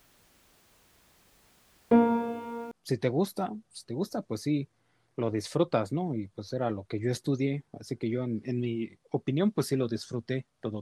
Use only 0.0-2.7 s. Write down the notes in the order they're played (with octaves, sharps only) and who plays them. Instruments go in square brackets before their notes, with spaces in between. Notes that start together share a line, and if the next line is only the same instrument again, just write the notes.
[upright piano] A#3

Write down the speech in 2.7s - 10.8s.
si te gusta, si te gusta, pues sí, lo disfrutas, ¿no? Y pues era lo que yo estudié, así que yo, en, en mi opinión, pues sí lo disfruté, todo